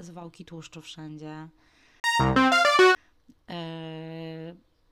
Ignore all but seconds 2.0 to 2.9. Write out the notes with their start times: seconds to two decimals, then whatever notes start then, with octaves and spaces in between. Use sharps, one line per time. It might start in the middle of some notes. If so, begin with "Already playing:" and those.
2.04 A#5
2.20 C2
2.36 C4
2.52 F5
2.65 D5
2.79 F#4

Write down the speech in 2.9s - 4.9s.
Eee,